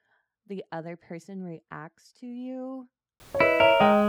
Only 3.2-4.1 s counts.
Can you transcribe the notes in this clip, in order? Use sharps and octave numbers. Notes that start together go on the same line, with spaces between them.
C#5
E4 B4 D#5
A#4 C#5 E5
G#3 D#5 G5